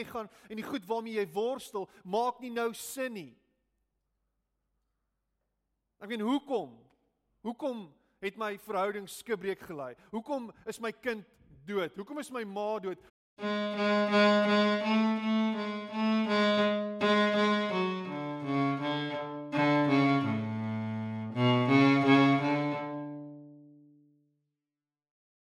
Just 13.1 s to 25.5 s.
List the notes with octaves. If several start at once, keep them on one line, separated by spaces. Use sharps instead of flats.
G#3
G#3
G#3
G#3
A3
A3
G#3
A3
G#3
G#3
G#3
F#3
D3
C#3
D3
D3
C#3
A2
B2
C#3
C#3
D3